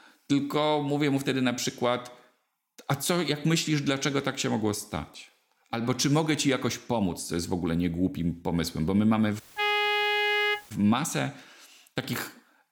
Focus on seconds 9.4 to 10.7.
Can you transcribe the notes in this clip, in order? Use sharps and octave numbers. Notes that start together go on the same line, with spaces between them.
G#4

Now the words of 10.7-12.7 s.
masę takich